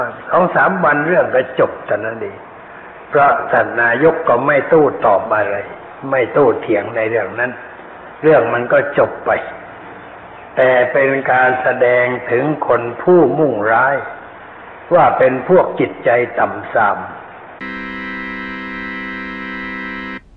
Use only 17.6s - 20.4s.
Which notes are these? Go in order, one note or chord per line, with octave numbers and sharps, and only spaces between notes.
G3 C4 E4 B4 A#5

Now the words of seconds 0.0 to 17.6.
สองสามวันเรื่องก็จบแต่นั้นเองเพราะท่านนายกก็ไม่ตู้ตอบอะไรไม่ตู้เถียงในเรื่องนั้นเรื่องมันก็จบไปแต่เป็นการแสดงถึงคนผู้มุ่งร้ายว่าเป็นพวกจิตใจต่ำทราม